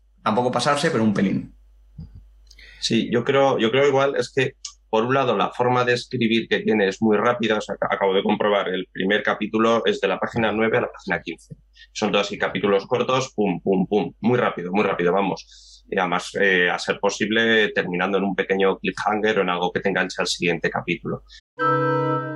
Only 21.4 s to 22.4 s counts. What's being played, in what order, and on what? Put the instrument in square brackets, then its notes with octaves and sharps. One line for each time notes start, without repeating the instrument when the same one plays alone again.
[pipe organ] C#3 A#4 [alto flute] D#4 [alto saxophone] B4 [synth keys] E6 G6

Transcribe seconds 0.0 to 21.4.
Tampoco pasarse, pero un pelín. Sí, yo creo, yo creo igual es que, por un lado, la forma de escribir que tiene es muy rápida. Acabo de comprobar, el primer capítulo es de la página 9 a la página 15. Son todos así capítulos cortos, pum, pum, pum. Muy rápido, muy rápido, vamos. Y además, eh, a ser posible, terminando en un pequeño cliffhanger o en algo que te enganche al siguiente capítulo.